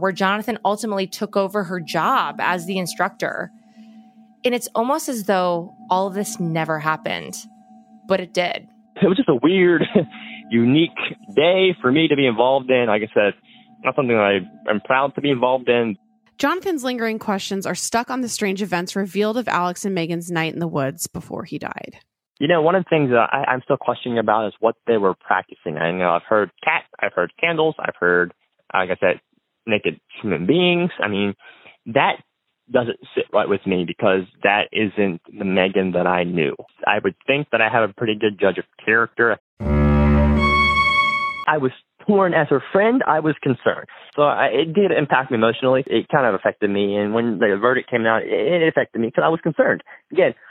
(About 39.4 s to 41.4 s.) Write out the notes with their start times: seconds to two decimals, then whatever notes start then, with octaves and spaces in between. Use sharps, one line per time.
39.64 D2
40.39 C#6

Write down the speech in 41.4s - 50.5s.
I was torn as her friend. I was concerned. So I, it did impact me emotionally. It kind of affected me. And when the verdict came out, it, it affected me because I was concerned. Again,